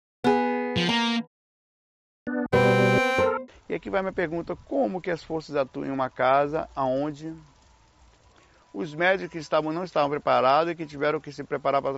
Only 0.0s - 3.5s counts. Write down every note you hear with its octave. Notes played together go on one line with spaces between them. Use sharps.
B3 G#4
F3
A#3 A#5
B3 D4
B2 G3 B3 C4 B4
A4 A#4 C5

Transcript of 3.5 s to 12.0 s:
E aqui vai minha pergunta, como que as forças atuam em uma casa onde os médicos que estavam, não estavam preparados e que tiveram que se preparar para o